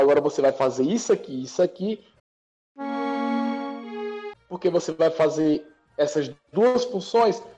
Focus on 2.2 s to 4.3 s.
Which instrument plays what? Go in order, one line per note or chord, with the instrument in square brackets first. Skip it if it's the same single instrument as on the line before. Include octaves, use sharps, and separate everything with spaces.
[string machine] A#3 C#6 [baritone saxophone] C#4
[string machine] G#4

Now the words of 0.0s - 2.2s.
agora você vai fazer isso aqui, isso aqui,